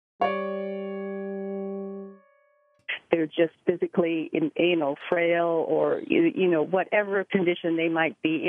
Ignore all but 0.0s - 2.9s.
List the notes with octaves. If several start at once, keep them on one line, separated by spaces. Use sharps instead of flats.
G3 C#5 D5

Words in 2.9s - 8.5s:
they're just physically, in, you know, frail or you know whatever condition they might be